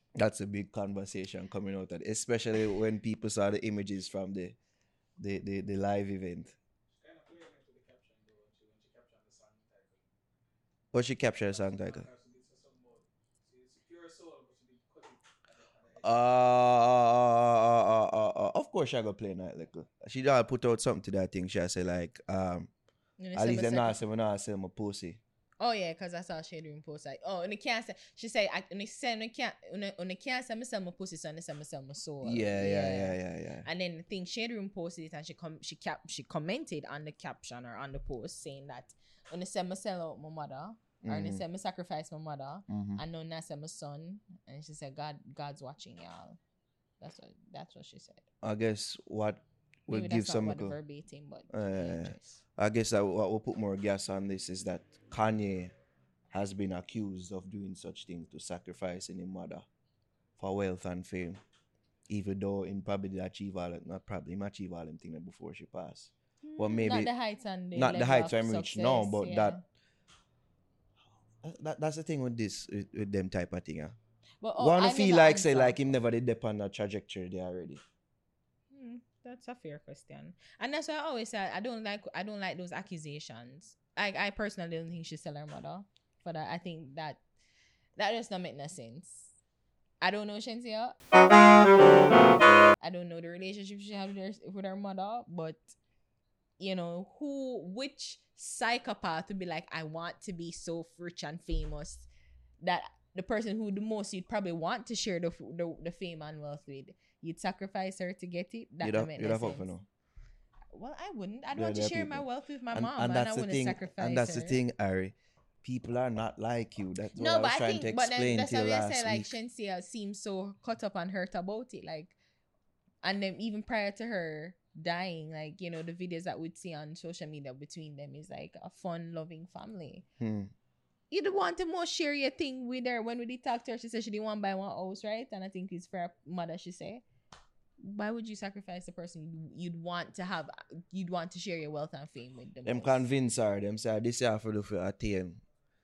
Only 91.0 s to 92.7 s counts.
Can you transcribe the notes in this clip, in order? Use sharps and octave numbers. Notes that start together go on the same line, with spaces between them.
F#3 C#4 F#4 B4 D#5
G#3 F4
G3
D3 F#3 G3 C4 G4
A#2 C#3 F3 F#3 A3 B3
G#2 F4 B4 C#5 D#5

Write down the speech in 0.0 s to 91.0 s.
that's a big conversation coming out of it, especially when people saw the images from the the, the, the live event. What she captured the song title? Uh, uh, uh, uh, uh, of course she gonna play night liquor. She done put out something to that thing. She say like um At least my not second- say we not sell my pussy. Oh yeah, cause I saw Shade Room post like, oh, and they can't say. She say, I, and they say, and can't, and they can't say me sell my pussy, so and say me sell my soul. Yeah, yeah, yeah, yeah, yeah. And then the thing Shade Room posted it and she com- she cap she commented on the caption or on the post saying that when they say me sell out my mother or when they Mhm. say me sacrifice my mother Mhm. and now I say my son and she said God God's watching y'all. That's what that's what she said. I guess what Maybe give some verbatim, but Uh, I guess I, what will put more gas on this is that Kanye has been accused of doing such things to sacrificing his mother for wealth and fame. Even though in probably achieve all not probably him achieve all them things before she passed. Well Mm, maybe not the heights and the not the heights I'm reached now, but yeah. that, that that's the thing with this with, with them type of thing. Yeah. But, oh, Wanna I feel like say like him never did dip on that trajectory there already. That's a fair question, and that's why I always say I don't like I don't like those accusations. I I personally don't think she's selling her mother for that. I think that that does not make no sense. I don't know Shenseea.